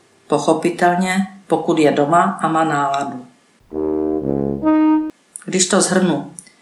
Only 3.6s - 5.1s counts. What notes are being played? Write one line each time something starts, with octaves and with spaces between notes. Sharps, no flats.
D#2
C#2
D#4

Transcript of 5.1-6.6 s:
Když to zhrnu,